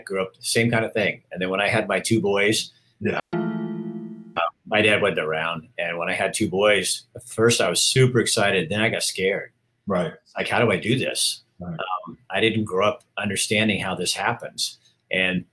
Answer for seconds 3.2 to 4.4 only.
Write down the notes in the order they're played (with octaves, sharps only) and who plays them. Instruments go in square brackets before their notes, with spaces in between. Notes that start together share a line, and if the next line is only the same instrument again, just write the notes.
[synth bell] E3 F3 G#3 A3 E4 F4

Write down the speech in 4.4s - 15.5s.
Uh, my dad wasn't around. And when I had two boys, at first I was super excited. Then I got scared. Right. Like, how do I do this? Right. Um, I didn't grow up understanding how this happens, and